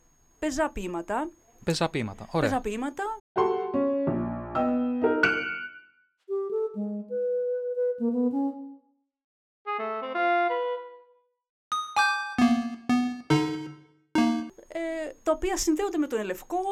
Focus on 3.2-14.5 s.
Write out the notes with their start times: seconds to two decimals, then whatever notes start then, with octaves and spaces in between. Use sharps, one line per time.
3.36 F#4 G4 A4 F#5 C6
3.74 C#4
4.07 A#1
4.55 B3 D#5 G5 E6
5.02 D#4 A#4
5.23 F6 F#6 C#7 D7 E7 F7
6.29 G4
6.51 A4
6.75 G#3
7.10 B4
7.76 B4
7.99 A#3
8.13 B3
8.32 C#4
9.66 G#4
9.79 A3
10.02 C4
10.15 F4
10.49 B4
11.72 D#6
11.96 G#5 D6 G6
12.38 A#3 B3
12.89 B3
13.30 D3 D#4 A4
14.15 A#3 D#4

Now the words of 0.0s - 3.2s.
πεζά ποίηματα. Πεζά ποίηματα. Πεζά Ωραία. ποίηματα,